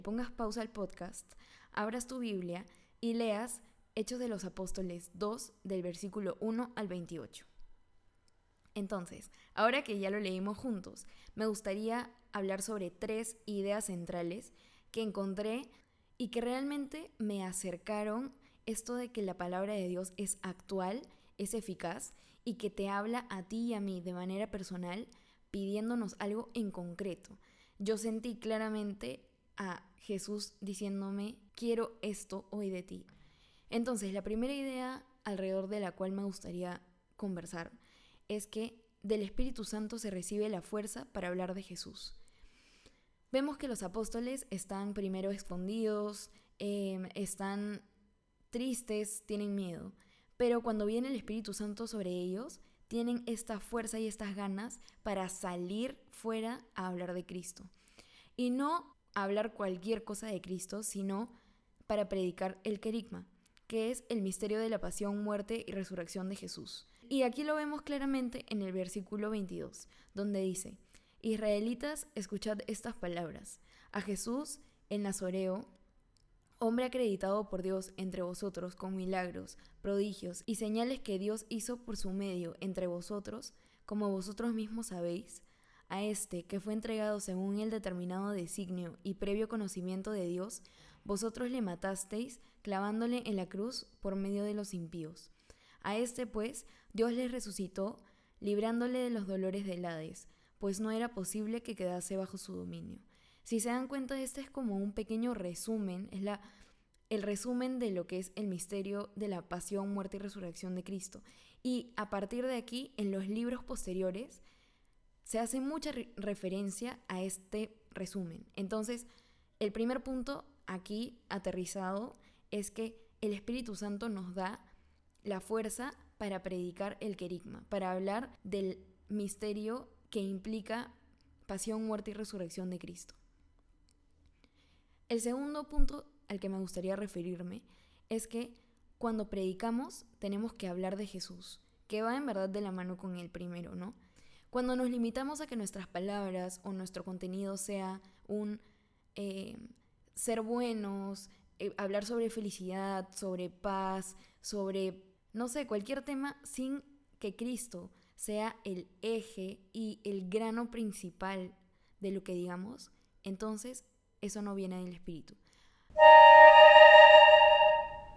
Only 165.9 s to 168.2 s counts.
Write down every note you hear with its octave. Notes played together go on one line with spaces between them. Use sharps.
D5 D#5 G#5 A#5